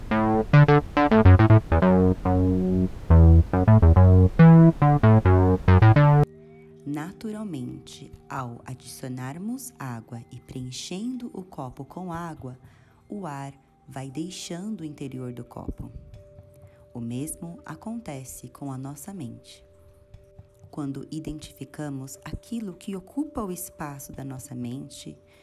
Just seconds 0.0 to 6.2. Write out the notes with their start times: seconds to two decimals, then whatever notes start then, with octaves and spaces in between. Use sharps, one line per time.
0.11 A2
0.53 D3
0.68 D3
0.97 D3
1.11 A2
1.25 F#2
1.39 A2
1.50 A2
1.72 E2
1.82 F#2
2.25 F#2
3.10 E2
3.53 F#2
3.68 A2
3.82 E2
3.96 F#2
4.39 E3
4.82 D3
5.03 A2
5.25 F#2
5.68 F#2
5.82 A2
5.96 D3